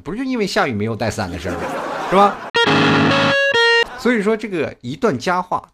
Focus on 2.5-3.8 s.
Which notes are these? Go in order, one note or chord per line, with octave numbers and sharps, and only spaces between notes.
A#4
G#2 D#3 A#3 C#4 G#4
C#5
A#4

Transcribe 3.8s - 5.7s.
所以说这个一段佳话。